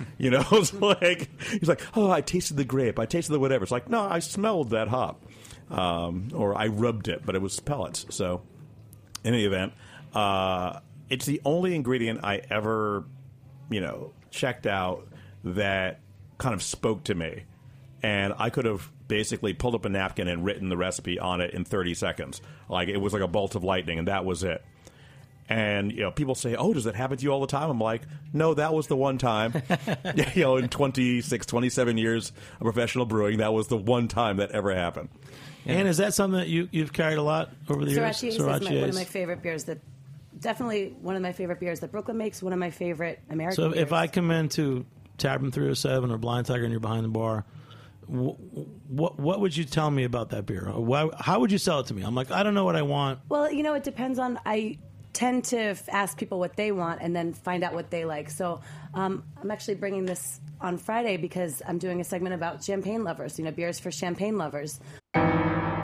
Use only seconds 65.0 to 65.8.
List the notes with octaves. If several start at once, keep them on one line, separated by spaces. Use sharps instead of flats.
G#1 F2 E3 D#4 G5 C#7